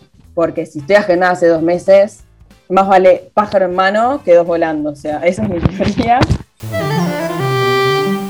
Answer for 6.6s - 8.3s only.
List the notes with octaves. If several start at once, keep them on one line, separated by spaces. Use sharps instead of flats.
A2
G2 E5
E3 G4
D3
A4
F3
F4
F3 D4
E3 E4
F4
C3 G4
B2
C3
C3
D3
G3